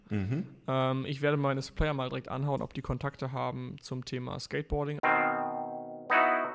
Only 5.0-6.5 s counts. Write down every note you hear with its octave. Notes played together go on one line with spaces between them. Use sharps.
B2 D#3 C4
B3 D#4 E4 F#4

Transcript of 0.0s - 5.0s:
Mhm. Ähm, ich werde meine Supplier mal direkt anhauen, ob die Kontakte haben zum Thema Skateboarding,